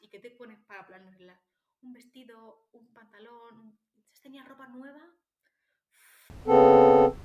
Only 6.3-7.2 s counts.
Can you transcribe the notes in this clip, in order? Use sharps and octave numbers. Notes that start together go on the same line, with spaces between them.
C#3 B3 C4 A4